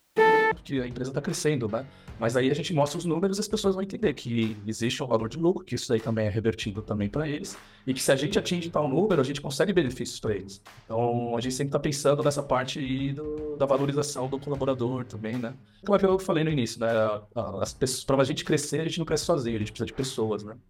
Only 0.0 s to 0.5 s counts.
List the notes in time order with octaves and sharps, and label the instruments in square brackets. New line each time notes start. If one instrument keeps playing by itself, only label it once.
[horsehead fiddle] A4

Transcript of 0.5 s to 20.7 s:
Porque a empresa está crescendo, né? Mas aí a gente mostra os números e as pessoas vão entender que existe um valor de lucro, que isso aí também é revertido também para eles, e que se a gente atinge tal número, a gente consegue benefícios para eles. Então a gente sempre está pensando nessa parte aí do, da valorização do colaborador também, né? Como é que eu falei no início, né? As pessoas, para a gente crescer, a gente não cresce sozinho, a gente precisa de pessoas, né?